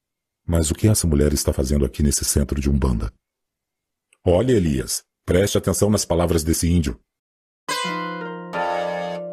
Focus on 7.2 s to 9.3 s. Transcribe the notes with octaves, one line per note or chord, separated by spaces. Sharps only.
B4 C5
F3 D#4
A#4 C5
F2 G#4 D5 F5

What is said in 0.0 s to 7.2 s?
mas o que essa mulher está fazendo aqui nesse centro de umbanda? Olha, Elias, preste atenção nas palavras desse índio.